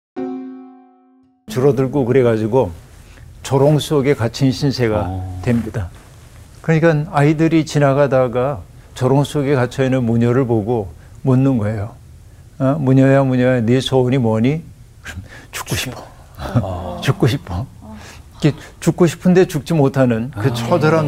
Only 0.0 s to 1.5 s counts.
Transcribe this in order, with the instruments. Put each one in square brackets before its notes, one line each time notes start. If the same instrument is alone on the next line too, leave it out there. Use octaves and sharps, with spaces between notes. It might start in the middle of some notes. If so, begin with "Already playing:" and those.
[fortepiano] C4 F#4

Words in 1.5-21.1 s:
줄어들고 그래가지고 조롱 속에 갇힌 신세가 됩니다. 그러니까 아이들이 지나가다가 조롱 속에 갇혀 있는 무녀를 보고 묻는 거예요. 어? 무녀야 무녀야 네 소원이 뭐니? 그럼 죽고 싶어. 죽고 싶어. 이게 죽고 싶은데 죽지 못하는 그 처절한